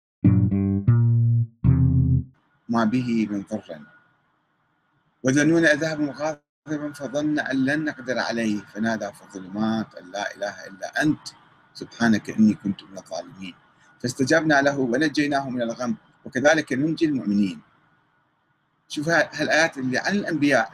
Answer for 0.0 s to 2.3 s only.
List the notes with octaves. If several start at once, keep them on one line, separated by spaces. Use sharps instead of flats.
G2 A#2 F#3 D4
G2
A#2
E1 E2 C3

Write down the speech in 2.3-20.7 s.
ما به من ضر وذنون ذهب مغاضبا فظن أن لن نقدر عليه فنادى في الظلمات أن لا إله إلا أنت سبحانك إني كنت من الظالمين. فاستجبنا له ونجيناه من الغم وكذلك ننجي المؤمنين. شوف هالآيات اللي عن الأنبياء.